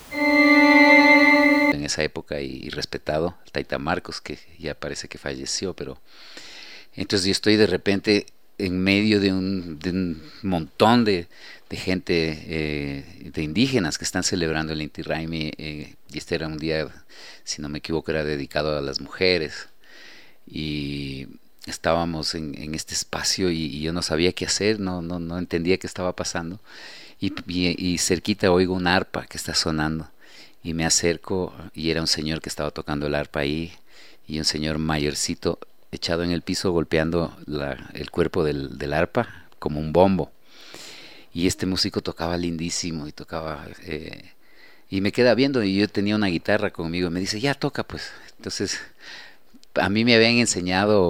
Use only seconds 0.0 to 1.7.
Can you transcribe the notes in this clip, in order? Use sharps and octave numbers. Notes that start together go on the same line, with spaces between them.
C#4 D4 B6 C7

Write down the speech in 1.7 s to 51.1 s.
en esa época y, respetado, el taita Marcos, que ya parece que falleció, pero entonces yo estoy de repente en medio de un, de un montón de, de gente, eh, de indígenas que están celebrando el Inti Raimi, eh, y este era un día, si no me equivoco, era dedicado a las mujeres, y estábamos en, este espacio y, yo no sabía qué hacer, no, no, no entendía qué estaba pasando, y, y, cerquita oigo un arpa que está sonando, y me acerco, y era un señor que estaba tocando el arpa ahí, y un señor mayorcito echado en el piso golpeando el cuerpo del, del arpa como un bombo. Y este músico tocaba lindísimo y tocaba eh, y me queda viendo y yo tenía una guitarra conmigo y me dice ya toca pues entonces a mí me habían enseñado